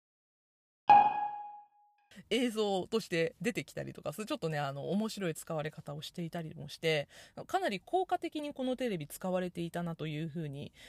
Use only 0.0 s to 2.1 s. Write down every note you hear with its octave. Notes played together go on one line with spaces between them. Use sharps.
G#5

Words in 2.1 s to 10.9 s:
映像として出てきたりとかするちょっとねあの面白い使われ方をしていたりもしてかなり効果的にこのテレビ使われていたなというふうに